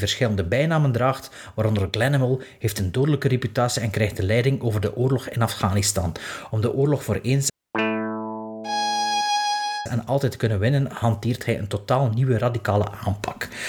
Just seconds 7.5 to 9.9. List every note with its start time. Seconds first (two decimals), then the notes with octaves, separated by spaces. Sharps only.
7.75 A2 A3
8.67 G#5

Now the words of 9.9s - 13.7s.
en altijd te kunnen winnen, hanteert hij een totaal nieuwe radicale aanpak.